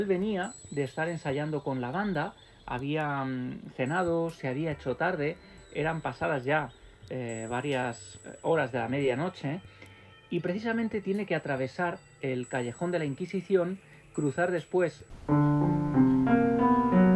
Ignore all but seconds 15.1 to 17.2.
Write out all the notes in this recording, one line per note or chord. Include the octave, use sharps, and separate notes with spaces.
D3
F3
C3
A#3
B3
F#3